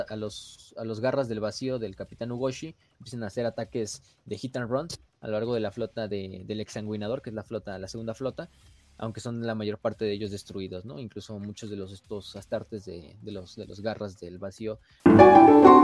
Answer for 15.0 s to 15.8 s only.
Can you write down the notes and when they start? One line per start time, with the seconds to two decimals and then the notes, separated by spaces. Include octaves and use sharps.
15.06 G1 A2
15.19 F#4 D5 G#5
15.35 E4 G5
15.47 D4 A4
15.62 C4 F#4 C6